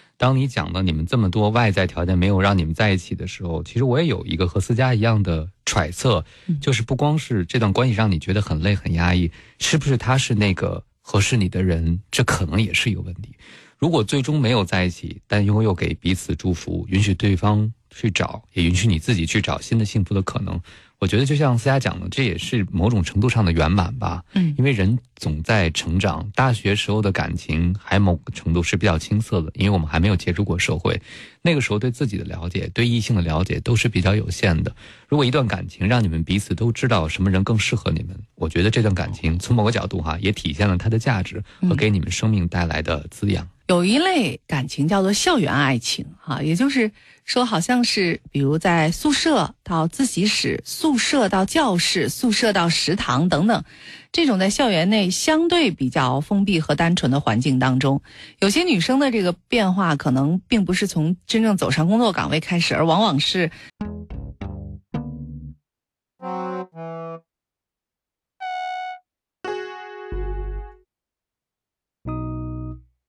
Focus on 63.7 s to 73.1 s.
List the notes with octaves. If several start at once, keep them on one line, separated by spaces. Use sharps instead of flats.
E2 G#3
G#1 C#2
D2 G2
C#2 D3 A#3 B3
F#3 C4
E3
F#5
F#4 G#4
G1
B1 B2 D#4 D#6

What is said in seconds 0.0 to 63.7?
当你讲到你们这么多外在条件没有让你们在一起的时候，其实我也有一个和思佳一样的揣测，就是不光是这段关系让你觉得很累很压抑，是不是他是那个合适你的人，这可能也是一个问题。如果最终没有在一起，但拥有给彼此祝福，允许对方去找，也允许你自己去找新的幸福的可能。我觉得就像思佳讲的，这也是某种程度上的圆满吧。嗯，因为人总在成长，大学时候的感情还某个程度是比较青涩的，因为我们还没有接触过社会，那个时候对自己的了解、对异性的了解都是比较有限的。如果一段感情让你们彼此都知道什么人更适合你们，我觉得这段感情从某个角度哈，也体现了它的价值和给你们生命带来的滋养。有一类感情叫做校园爱情，哈，也就是说，好像是比如在宿舍到自习室、宿舍到教室、宿舍到食堂等等，这种在校园内相对比较封闭和单纯的环境当中，有些女生的这个变化可能并不是从真正走上工作岗位开始，而往往是，